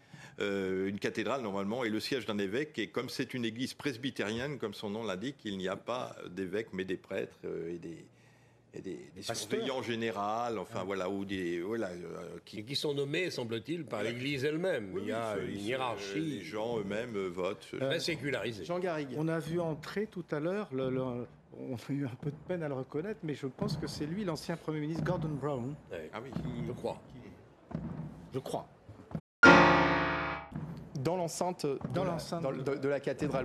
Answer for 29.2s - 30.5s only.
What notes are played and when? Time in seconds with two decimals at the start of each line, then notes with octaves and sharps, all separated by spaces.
29.43 A1 D2 F3 C#4 A#4 F6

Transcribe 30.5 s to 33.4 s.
dans l'enceinte de, de, la cathédrale.